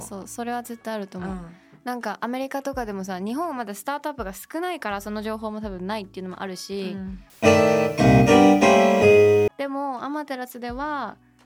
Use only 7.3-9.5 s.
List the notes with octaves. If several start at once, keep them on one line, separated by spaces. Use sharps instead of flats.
A2 D#3 D5 E5 A5
C2 A#2 D#4 C#6
G3 B3 D4 A#4 D5
G3 A3 A#3 C#4 E4 C5
G#2 G#4